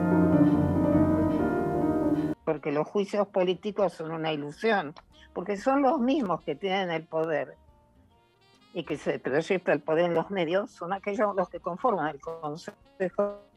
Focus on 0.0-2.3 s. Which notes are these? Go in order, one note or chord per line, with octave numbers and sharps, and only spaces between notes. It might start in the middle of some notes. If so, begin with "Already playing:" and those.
Already playing: F#2 F3 A#3 D#4 F4
F#2 D#4
D3 D4
F#1
F2 D#4
D4
D#4
F#1
A#3 D#4
D#2 F4
D#3 F4
D4
D#2 D#4
D#3 D4